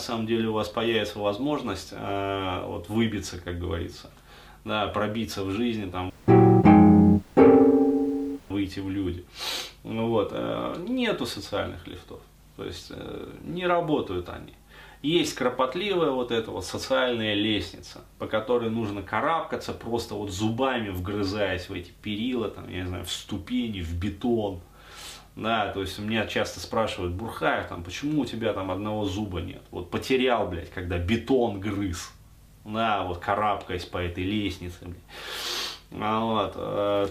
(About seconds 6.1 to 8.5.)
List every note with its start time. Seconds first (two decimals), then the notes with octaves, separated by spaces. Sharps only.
6.28 A#2 F#3 E4 F#4 G4
6.64 F#2 F3 G#3 D#4 G5 C6
7.37 C4 C#4 G4 A4 A#4 D5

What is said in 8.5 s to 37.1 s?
выйти в люди. Вот. Э, нету социальных лифтов. То есть э, не работают они. Есть кропотливая вот эта вот социальная лестница, по которой нужно карабкаться, просто вот зубами вгрызаясь в эти перила, там, я не знаю, в ступени, в бетон. Да, то есть меня часто спрашивают, Бурхаев, там, почему у тебя там одного зуба нет? Вот потерял, блядь, когда бетон грыз. Да, вот карабкаясь по этой лестнице, блядь. А вот, э,